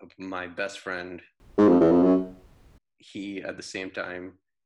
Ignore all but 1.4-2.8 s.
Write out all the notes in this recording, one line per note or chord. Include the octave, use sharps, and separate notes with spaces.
G#2
F2
E2
F2
F#2